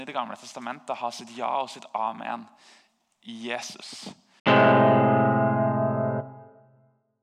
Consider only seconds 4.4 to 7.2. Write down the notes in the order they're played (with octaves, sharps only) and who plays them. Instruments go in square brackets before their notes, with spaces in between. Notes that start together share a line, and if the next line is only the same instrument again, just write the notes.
[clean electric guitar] A2 C3 G#3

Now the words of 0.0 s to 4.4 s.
i Det gamle testamentet har sitt ja og sitt amen i Jesus.